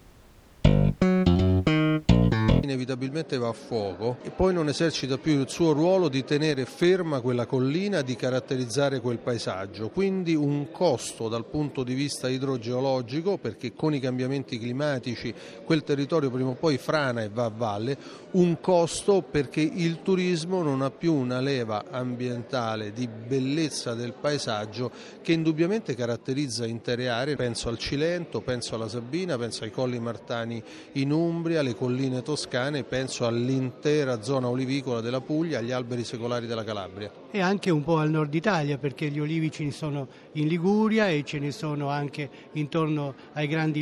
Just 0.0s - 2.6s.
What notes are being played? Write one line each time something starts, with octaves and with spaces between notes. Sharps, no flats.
G1
F#3
F2
F#2
D#3
A#1
A2
E1